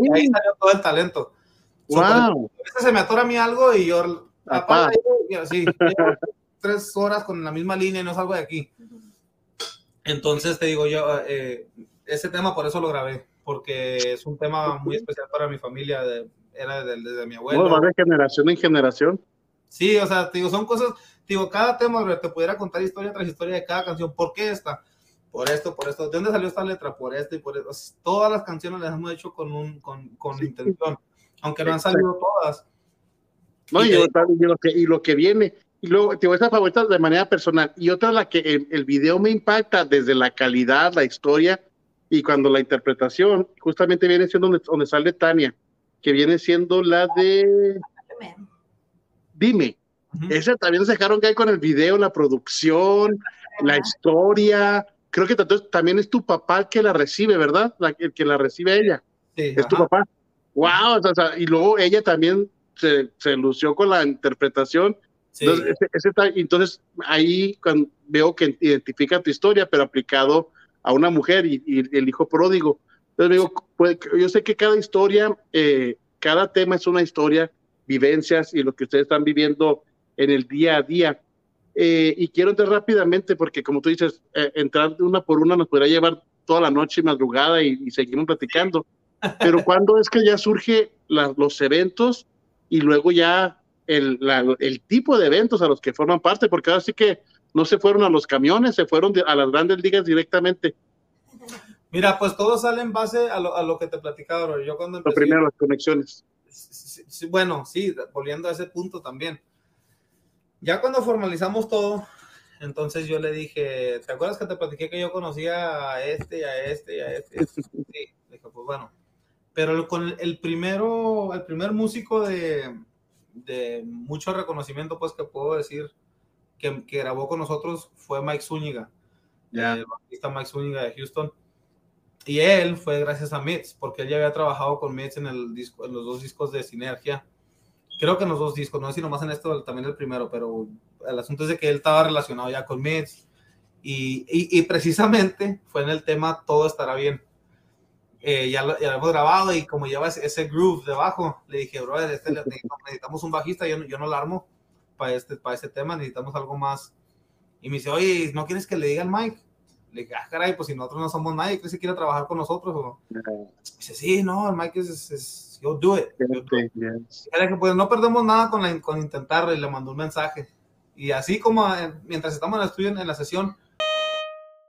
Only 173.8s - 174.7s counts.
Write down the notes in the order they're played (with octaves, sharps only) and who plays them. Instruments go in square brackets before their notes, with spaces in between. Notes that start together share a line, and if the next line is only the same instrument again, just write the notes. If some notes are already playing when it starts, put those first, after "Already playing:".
Already playing: [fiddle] D#5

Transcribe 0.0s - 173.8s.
ahí salió todo el talento. So, Wow. a veces se me atora a mí algo y yo, Papá. llevo tres horas con la misma línea y no salgo de aquí. Entonces te digo yo, eh, ese tema por eso lo grabé, porque es un tema muy especial para mi familia, de- era desde, desde mi abuelo. Bueno, va de generación en generación. Sí, o sea, te digo, son cosas, te digo, cada tema te pudiera contar historia tras historia de cada canción. ¿Por qué esta? Por esto, por esto. ¿De dónde salió esta letra? Por esto y por esto. O sea, todas las canciones las hemos hecho con, un, con, con Sí. intención, aunque no han salido todas. ¿no? Y Y, te- y lo que, y lo que viene. Y luego, digo, esta favorita de manera personal. Y otra, la que el, el video me impacta desde la calidad, la historia y cuando la interpretación, justamente viene siendo donde, donde sale Tania, que viene siendo la de Dime. Esa también se dejaron caer con el video, la producción, la historia. Creo que entonces también es tu papá el que la recibe, ¿verdad? La- el que la recibe ella. Sí, Es tu papá. Wow, o sea, y luego ella también se, se lució con la interpretación. Sí. Entonces, ese- ese ta- entonces, ahí cuando veo que identifica tu historia, pero aplicado a una mujer y, y el hijo pródigo. Entonces digo, pues, yo sé que cada historia, eh, cada tema es una historia, vivencias y lo que ustedes están viviendo en el día a día. Eh, y quiero entrar rápidamente porque como tú dices, eh, entrar de una por una nos podría llevar toda la noche y madrugada y, y seguimos platicando. Pero ¿cuándo es que ya surge la- los eventos y luego ya el, la- el tipo de eventos a los que forman parte? Porque ahora sí que no se fueron a los camiones, se fueron de- a las grandes ligas directamente. Mira, pues todo sale en base a lo, a lo que te platicaba, bro. Yo cuando Lo primero, las conexiones. bueno, sí, volviendo a ese punto también. Ya cuando formalizamos todo, entonces yo le dije, ¿te acuerdas que te platiqué que yo conocía a este, y a este, y a este? Sí, dije, pues bueno. Pero el- con el primero, el primer músico de, de mucho reconocimiento, pues que puedo decir, que, que grabó con nosotros fue Mike Zúñiga, Ya. el bajista Mike Zúñiga de Houston. Y él fue gracias a Mitz, porque él ya había trabajado con Mitz en, el disco, en los dos discos de Sinergia. Creo que en los dos discos, no sé si nomás en esto, también el primero, pero el asunto es de que él estaba relacionado ya con Mitz. Y, y, y precisamente fue en el tema Todo estará bien. Eh, ya, lo, ya lo hemos grabado y como lleva ese, ese groove debajo, le dije, brother, este, necesitamos, un bajista, yo, yo no la armo para este, para este tema, necesitamos algo más. Y me dice, oye, ¿no quieres que le diga al Mike? Le dije, ah, caray, pues si nosotros no somos nadie, ¿crees que quiere trabajar con nosotros? O, dice, sí, no, el Mike es, es, you'll do it. you'll do it". Dije, pues no perdemos nada con, la- con intentarlo y le mandó un mensaje. Y así como eh, mientras estamos en el estudio, en, en la sesión,